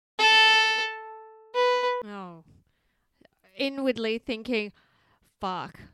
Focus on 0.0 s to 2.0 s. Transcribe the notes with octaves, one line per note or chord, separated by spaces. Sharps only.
A4
B4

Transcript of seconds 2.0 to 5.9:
Oh. Inwardly thinking, fuck,